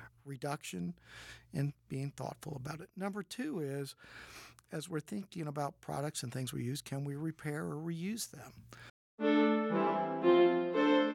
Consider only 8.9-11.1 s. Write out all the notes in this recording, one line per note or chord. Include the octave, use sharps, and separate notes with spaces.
A3 D4 A4
E3 G3 C4 E4
F3 C4 F4
A3 D4 A4 C5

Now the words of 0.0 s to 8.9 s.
reduction and being thoughtful about it number two is as we're thinking about products and things we use, can we repair or reuse them?